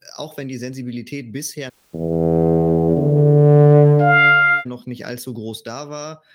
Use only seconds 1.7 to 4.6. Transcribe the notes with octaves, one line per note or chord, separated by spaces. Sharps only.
E2
D3
F5